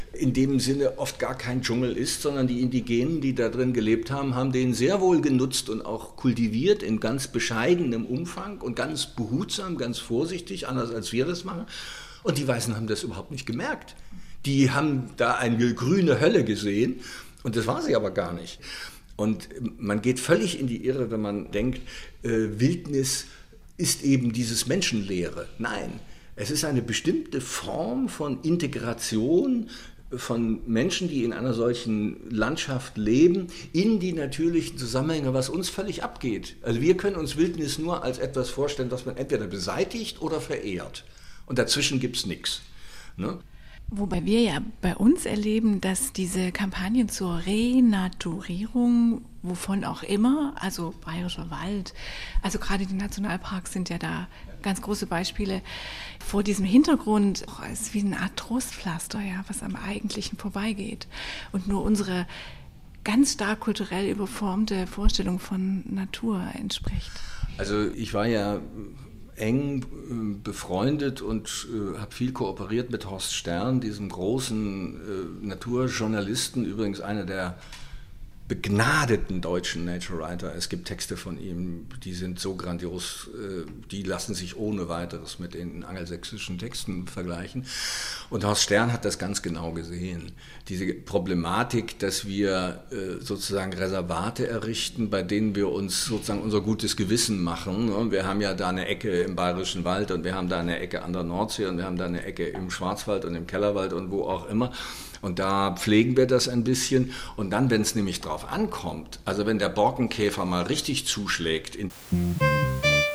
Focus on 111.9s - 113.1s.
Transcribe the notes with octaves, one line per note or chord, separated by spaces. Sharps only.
F2 F3
D#3
D2 D3 C5
D3
C2 C3
D2 D3 D5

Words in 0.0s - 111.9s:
in dem Sinne oft gar kein Dschungel ist, sondern die Indigenen, die da drin gelebt haben, haben den sehr wohl genutzt und auch kultiviert in ganz bescheidenem Umfang und ganz behutsam, ganz vorsichtig, anders als wir das machen. Und die Weißen haben das überhaupt nicht gemerkt. Die haben da eine grüne Hölle gesehen und das war sie aber gar nicht. Und man geht völlig in die Irre, wenn man denkt, äh, Wildnis ist eben dieses Menschenleere. Nein, es ist eine bestimmte Form von Integration von Menschen, die in einer solchen Landschaft leben, in die natürlichen Zusammenhänge, was uns völlig abgeht. Also wir können uns Wildnis nur als etwas vorstellen, was man entweder beseitigt oder verehrt. Und dazwischen gibt es nichts. Ne? Wobei wir ja bei uns erleben, dass diese Kampagnen zur Renaturierung, wovon auch immer, also Bayerischer Wald, also gerade die Nationalparks sind ja da ganz große Beispiele, vor diesem Hintergrund auch als wie eine Art Trostpflaster, ja, was am Eigentlichen vorbeigeht. Und nur unsere ganz stark kulturell überformte Vorstellung von Natur entspricht. Also ich war ja eng äh, befreundet und äh, habe viel kooperiert mit Horst Stern, diesem großen äh, Naturjournalisten, übrigens einer der begnadeten deutschen Nature Writer. Es gibt Texte von ihm, die sind so grandios, äh, die lassen sich ohne weiteres mit den angelsächsischen Texten vergleichen. Und Horst Stern hat das ganz genau gesehen. Diese Problematik, dass wir äh, sozusagen Reservate errichten, bei denen wir uns sozusagen unser gutes Gewissen machen. Ne? Wir haben ja da eine Ecke im Bayerischen Wald und wir haben da eine Ecke an der Nordsee und wir haben da eine Ecke im Schwarzwald und im Kellerwald und wo auch immer. Und da pflegen wir das ein bisschen. Und dann, wenn es nämlich drauf ankommt, also wenn der Borkenkäfer mal richtig zuschlägt in